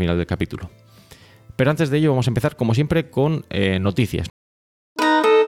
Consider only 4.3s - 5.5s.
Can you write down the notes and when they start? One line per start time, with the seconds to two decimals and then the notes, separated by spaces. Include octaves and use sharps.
4.99 D#4 B4 A#5
5.24 A4 D#5